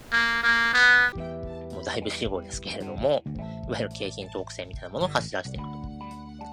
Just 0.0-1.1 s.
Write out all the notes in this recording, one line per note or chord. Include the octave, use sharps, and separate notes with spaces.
A#3
A#3
B3